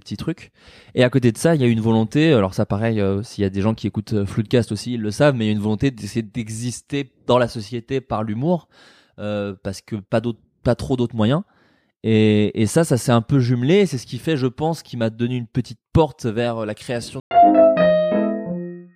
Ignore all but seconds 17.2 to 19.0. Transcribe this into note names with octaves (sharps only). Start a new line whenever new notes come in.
F5
G#3 C4 D#4
E5
F3 D#5
G#3 B3 E4 A4
F3